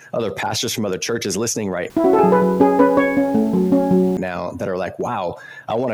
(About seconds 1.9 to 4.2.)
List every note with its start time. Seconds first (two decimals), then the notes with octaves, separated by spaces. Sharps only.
1.97 E4
2.04 C#4 F#4
2.13 A4
2.19 G#4
2.23 F#3
2.32 B4
2.42 F#3
2.60 C#4 G#4
2.79 C#4 B4
2.97 C#4 C#5
3.17 C#4
3.34 A3
3.53 F#3
3.72 C#4
3.91 F#3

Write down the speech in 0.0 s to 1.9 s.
other pastors from other churches listening right